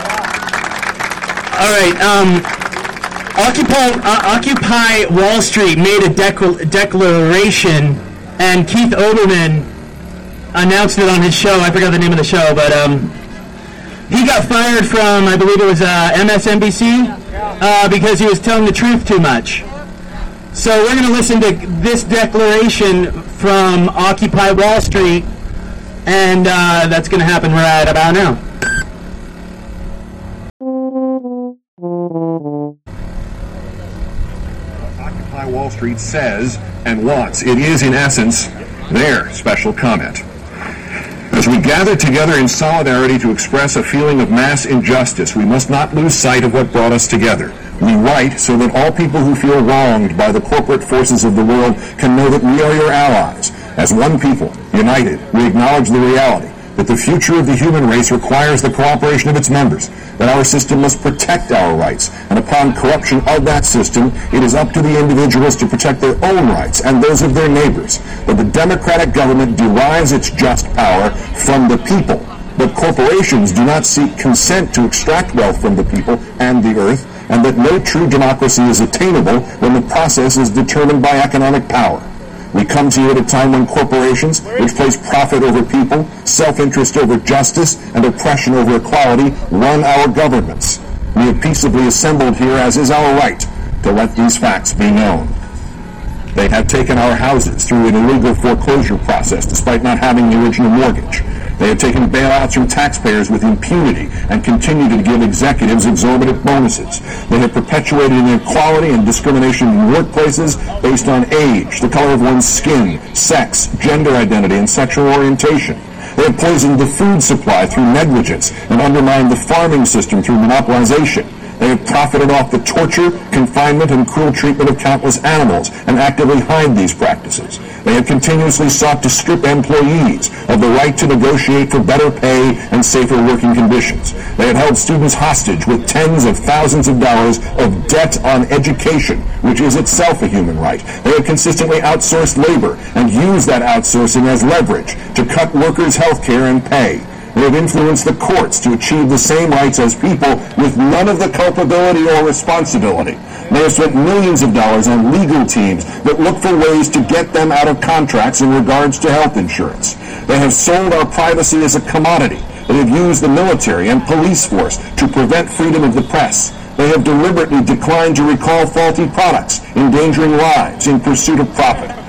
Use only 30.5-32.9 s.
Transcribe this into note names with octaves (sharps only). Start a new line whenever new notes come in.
C4
C4
B3
F3
E3
D3